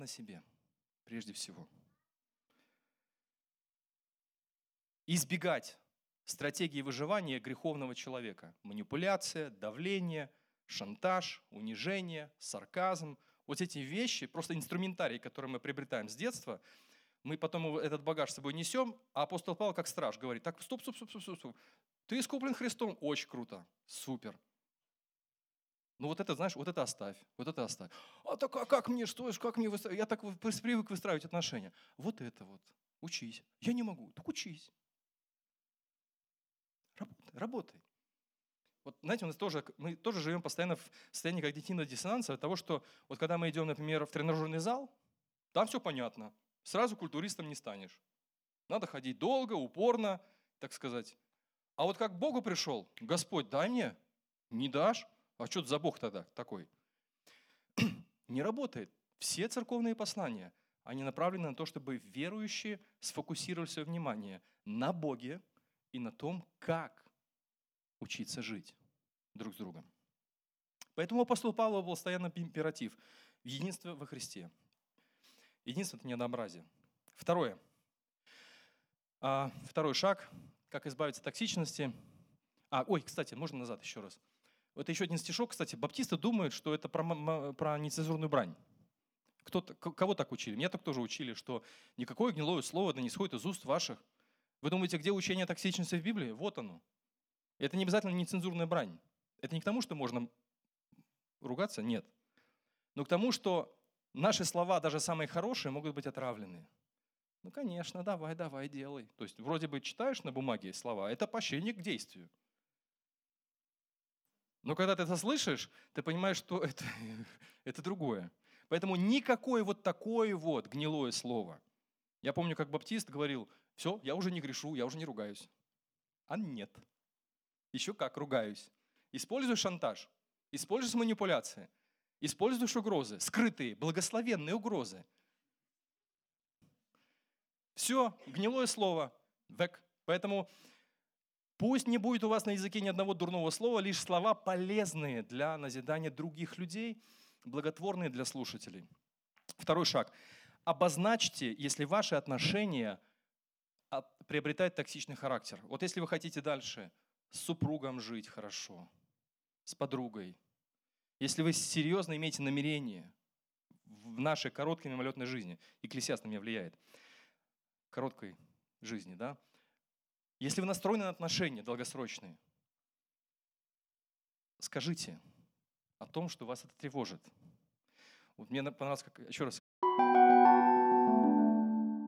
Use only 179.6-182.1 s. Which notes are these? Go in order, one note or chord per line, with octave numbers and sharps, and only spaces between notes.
F#4 B5
B3 G5
F#4 F#5
B3 G5
F#4 A5
F#4
B3
B3
A3
D4
A3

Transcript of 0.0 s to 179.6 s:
на себе. прежде всего. Избегать стратегии выживания греховного человека. Манипуляция, давление, шантаж, унижение, сарказм. Вот эти вещи, просто инструментарий, который мы приобретаем с детства, мы потом этот багаж с собой несем, а апостол Павел как страж говорит, так, стоп, стоп, стоп, стоп, стоп, ты искуплен Христом, очень круто, супер. Ну вот это, знаешь, вот это оставь, вот это оставь. А так а как мне, что, как мне, я так привык выстраивать отношения. Вот это вот, учись. Я не могу, так учись. Работай, работай. Вот, знаете, у нас тоже, мы тоже живем постоянно в состоянии когнитивного диссонанса от того, что вот когда мы идем, например, в тренажерный зал, там все понятно. Сразу культуристом не станешь. Надо ходить долго, упорно, так сказать. А вот как к Богу пришел, Господь, дай мне, не дашь, а что это за Бог тогда такой? Не работает. Все церковные послания, они направлены на то, чтобы верующие сфокусировали свое внимание на Боге и на том, как учиться жить друг с другом. Поэтому апостол Павла был постоянно императив– единство во Христе. Единство– это не однообразие. Второе. А, второй шаг– как избавиться от токсичности. А, ой, кстати, можно назад еще раз. Это еще один стишок, кстати. Баптисты думают, что это про, про нецензурную брань. Кто, кого так учили? Меня так тоже учили, что никакое гнилое слово да не сходит из уст ваших. Вы думаете, где учение токсичности в Библии? Вот оно. Это не обязательно нецензурная брань. Это не к тому, что можно ругаться, нет. Но к тому, что наши слова, даже самые хорошие, могут быть отравлены. Ну, конечно, давай, давай, делай. То есть вроде бы читаешь на бумаге слова, это поощрение к действию. Но когда ты это слышишь, ты понимаешь, что это, это другое. Поэтому никакое вот такое вот гнилое слово. Я помню, как баптист говорил, все, я уже не грешу, я уже не ругаюсь. А нет. Еще как ругаюсь. Используй шантаж, используй манипуляции, используешь угрозы, скрытые, благословенные угрозы. Все, гнилое слово, век. Поэтому Пусть не будет у вас на языке ни одного дурного слова, лишь слова полезные для назидания других людей, благотворные для слушателей. Второй шаг. Обозначьте, если ваши отношения приобретают токсичный характер. Вот если вы хотите дальше с супругом жить хорошо, с подругой, если вы серьезно имеете намерение в нашей короткой мимолетной жизни, экклесиаст на меня влияет, короткой жизни, да, если вы настроены на отношения долгосрочные, скажите о том, что вас это тревожит. Вот мне понравилось, как, еще раз